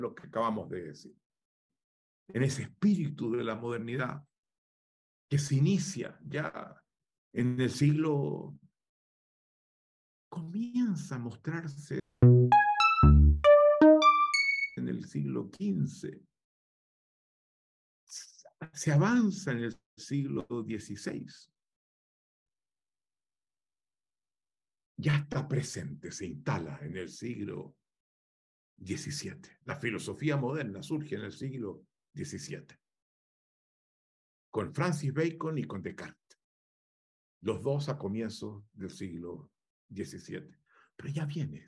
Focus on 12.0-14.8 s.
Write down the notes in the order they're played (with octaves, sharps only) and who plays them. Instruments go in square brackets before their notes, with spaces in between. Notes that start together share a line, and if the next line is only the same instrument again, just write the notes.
[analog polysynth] B2
G#5
E6
D2
D5
D#4
D6
C#7